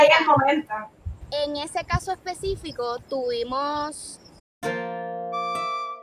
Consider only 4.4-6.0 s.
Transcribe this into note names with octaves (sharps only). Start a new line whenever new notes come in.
F3 A#3 F4
D6
E5